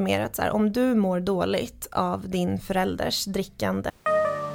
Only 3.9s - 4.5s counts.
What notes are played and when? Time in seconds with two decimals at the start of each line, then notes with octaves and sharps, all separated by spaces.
4.06 G2 D3 F#3 A3 D#5
4.25 D5